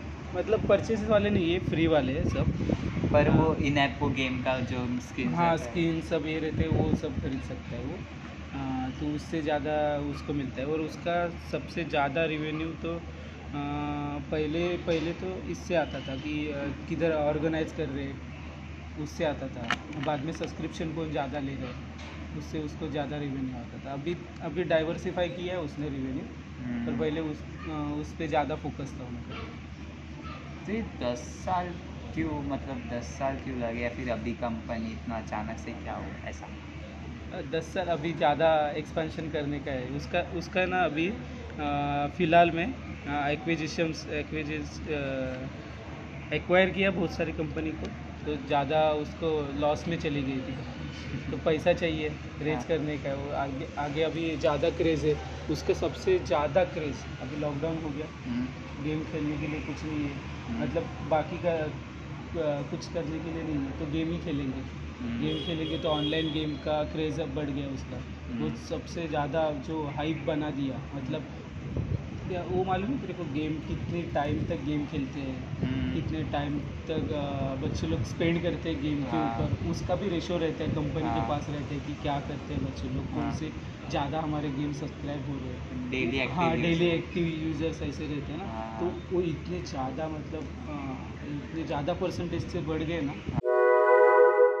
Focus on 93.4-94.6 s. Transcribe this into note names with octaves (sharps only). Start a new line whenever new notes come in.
F#4 G#4 B4 D#5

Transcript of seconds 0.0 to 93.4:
मतलब परचेस वाले नहीं ये फ्री वाले हैं सब। पर वो इन ऐप वो गेम का जो स्किन हाँ स्किन सब ये रहते हैं वो सब खरीद सकता है वो। आ, तो उससे ज़्यादा उसको मिलता है। और उसका सबसे ज़्यादा रिवेन्यू तो आ, पहले पहले तो इससे आता था कि किधर ऑर्गेनाइज कर रहे उससे आता था। बाद में सब्सक्रिप्शन को ज़्यादा ले रहे उससे उसको ज़्यादा रिवेन्यू आता था। अभी अभी डाइवर्सिफाई किया है उसने रिवेन्यू। पर पहले उस उस पर ज़्यादा फोकस था उनका। तो ये दस साल क्यों मतलब दस साल क्यों लगे या फिर अभी कंपनी इतना अचानक से क्या हो ऐसा? दस साल अभी ज़्यादा एक्सपेंशन करने का है। उसका उसका ना अभी फ़िलहाल में एक्विजिशंस एक्विजिस एक्वायर किया बहुत सारी कंपनी को तो ज़्यादा उसको लॉस में चली गई थी। तो पैसा चाहिए रेज हाँ। करने का वो आगे आगे अभी ज़्यादा क्रेज़ है। उसका सबसे ज़्यादा क्रेज़ अभी लॉकडाउन हो गया हम्म, गेम खेलने के लिए कुछ नहीं है। हम्म। मतलब बाकी का कुछ करने के लिए नहीं है तो गेम ही खेलेंगे। हम्म। गेम खेलेंगे तो ऑनलाइन गेम का क्रेज़ अब बढ़ गया उसका। वो सबसे ज़्यादा जो हाइप बना दिया मतलब क्या वो मालूम है तेरे को गेम कितने टाइम तक गेम खेलते हैं हम्म, कितने टाइम तक बच्चे लोग स्पेंड करते हैं गेम के हाँ। ऊपर उसका भी रेशो रहता है कंपनी के हाँ। पास रहता है कि क्या करते हैं बच्चे लोग कौन हाँ। से ज़्यादा हमारे गेम सब्सक्राइब हो रहे हैं डेली हाँ डेली एक्टिव यूज़र्स ऐसे रहते हैं ना। तो वो इतने ज़्यादा मतलब इतने ज़्यादा परसेंटेज से बढ़ गए ना